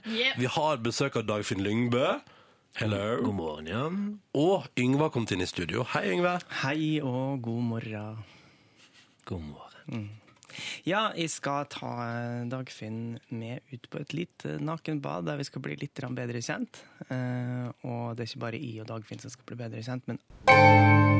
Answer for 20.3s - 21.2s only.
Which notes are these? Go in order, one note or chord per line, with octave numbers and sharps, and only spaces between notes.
G#2 D3 A4 C5 G5 C#7